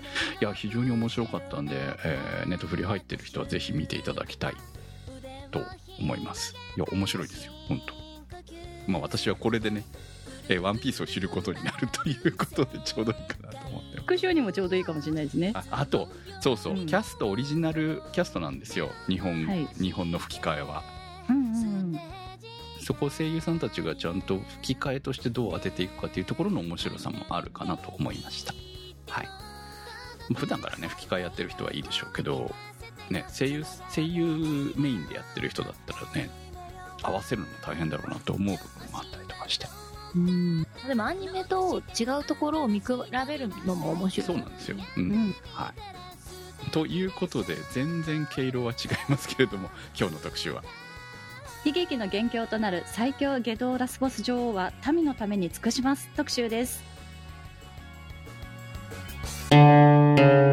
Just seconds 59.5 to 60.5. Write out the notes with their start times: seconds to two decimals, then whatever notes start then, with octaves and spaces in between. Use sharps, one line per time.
59.51 D3
60.17 C#3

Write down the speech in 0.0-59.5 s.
いや非常に面白かったんで、えーネットフリ入ってる人はぜひ見ていただきたいと思います。いや面白いですよ。本当。まあ私はこれでね、えーワンピースを知ることになるということでちょうどいいかなと思ってます。復習にもちょうどいいかもしれないですね。ああとそうそう、うん。キャストオリジナルキャストなんですよ。日本、はい。日本の吹き替えは。うんうんうんそこを声優さんたちがちゃんと吹き替えとしてどう当てていくかっていうところの面白さもあるかなと思いました。はい。普段からね吹き替えやってる人はいいでしょうけどね声優声優メインでやってる人だったらね合わせるの大変だろうなと思う部分もあったりとかして。うん。でもアニメと違うところを見比べるのも面白い。そうなんですよ、うん。うん。はい。ということで全然毛色は違いますけれども今日の特集は悲劇の元凶となる最強下道ラスボス女王は民のために尽くします。特集です。